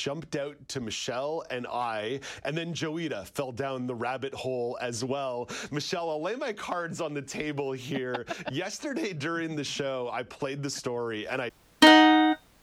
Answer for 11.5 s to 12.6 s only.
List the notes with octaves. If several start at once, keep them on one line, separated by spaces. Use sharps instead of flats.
D#4 F#5